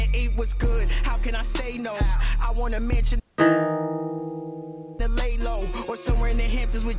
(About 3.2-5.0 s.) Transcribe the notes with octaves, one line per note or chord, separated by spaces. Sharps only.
D#3 E3 D#4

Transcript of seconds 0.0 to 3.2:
an eight. What's good? How can I say no? I want a mansion